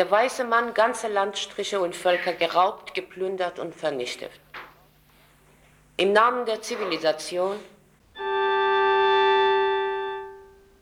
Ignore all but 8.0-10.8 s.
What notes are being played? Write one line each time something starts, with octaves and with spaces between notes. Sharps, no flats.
G4 A5